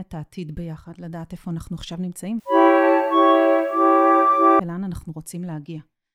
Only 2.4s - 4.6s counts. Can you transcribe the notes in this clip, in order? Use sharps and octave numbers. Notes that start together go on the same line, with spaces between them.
E4 G4 C#5 B5
A5
E4 G4 C#5 C#6
E4 G4 C#5 D6
E4 G4 C#5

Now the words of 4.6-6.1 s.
ולאן אנחנו רוצים להגיע.